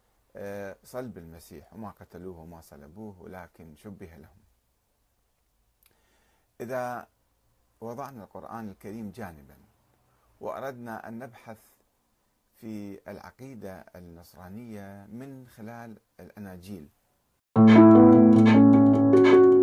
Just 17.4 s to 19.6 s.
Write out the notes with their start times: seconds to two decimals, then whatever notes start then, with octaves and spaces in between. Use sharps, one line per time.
17.56 A2
17.76 E4
17.95 B3
18.14 A2
18.34 A2
18.54 C#4
18.74 C#4
18.93 C#4
19.13 F#4
19.32 F#4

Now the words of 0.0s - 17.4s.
آه، صلب المسيح وما قتلوه وما صلبوه ولكن شبه لهم. إذا وضعنا القرآن الكريم جانبا وأردنا أن نبحث في العقيدة النصرانية من خلال الأناجيل